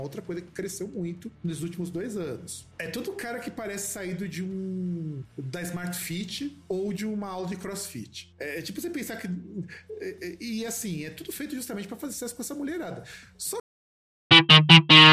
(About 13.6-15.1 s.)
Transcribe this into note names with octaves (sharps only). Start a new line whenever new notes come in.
E3
D#3
E3
D#3